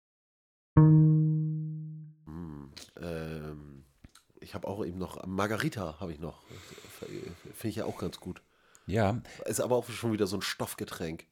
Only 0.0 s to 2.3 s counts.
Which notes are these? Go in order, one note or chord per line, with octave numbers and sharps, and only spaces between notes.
D#3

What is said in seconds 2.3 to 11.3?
Ähm, ich habe auch eben noch Margarita, habe ich noch. Finde ich ja auch ganz gut. Ja. Ist aber auch schon wieder so ein Stoffgetränk.